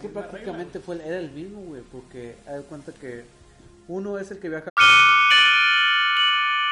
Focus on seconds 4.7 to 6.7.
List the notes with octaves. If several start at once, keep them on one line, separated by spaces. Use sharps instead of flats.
D6 F6 F#6 C#7 D#7 G7
A6 D7 F#7
F#7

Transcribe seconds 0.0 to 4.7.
que prácticamente fue, el- era el mismo, güey, porque hay cuenta que uno es el que viaja